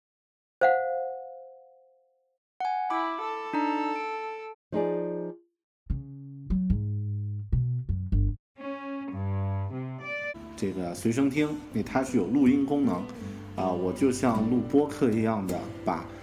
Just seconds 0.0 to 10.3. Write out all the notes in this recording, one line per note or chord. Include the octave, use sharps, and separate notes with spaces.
C5 F5 F#5
F#5 G#5
E4 B5 D6
A4
D4 D#4 A#5
D7
F3 D#4 G#4 D5
C#3
F#3
G#2
B2
F#2
G1
C#4
G2
C3
D5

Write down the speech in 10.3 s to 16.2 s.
这个随身听，那它是有录音功能，啊，我就像录播课一样的把